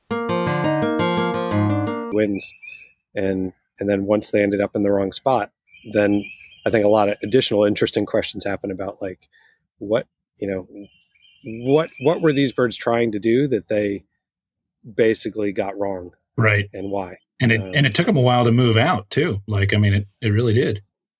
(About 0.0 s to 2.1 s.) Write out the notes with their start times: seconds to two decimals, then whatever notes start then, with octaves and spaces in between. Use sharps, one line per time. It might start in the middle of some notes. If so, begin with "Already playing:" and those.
0.11 A#3
0.29 F3
0.46 D3
0.64 D#4
0.82 A#3
0.99 F3
1.17 A#3
1.34 F3
1.51 G#2
1.69 D4
1.87 A#3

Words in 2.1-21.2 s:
winds. And, and then once they ended up in the wrong spot, then I think a lot of additional interesting questions happen about like what, you know, what, what were these birds trying to do that they basically got wrong? Right. And why? And it, um, and it took them a while to move out too. Like, I mean, it, it really did.